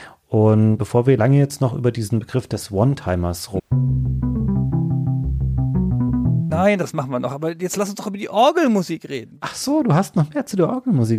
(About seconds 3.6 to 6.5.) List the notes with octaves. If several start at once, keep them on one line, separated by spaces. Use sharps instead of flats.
C3 B3
C2
C2
C2 B3
C2 A3
G3
C3
C3 E3
C3
C3
C2
C2
C3
C2 F#3
B2
B3
C2
B3
B2 E3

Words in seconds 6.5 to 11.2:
Nein, das machen wir noch. Aber jetzt lass uns doch über die Orgelmusik reden. Ach so, du hast noch mehr zu der Orgelmusik.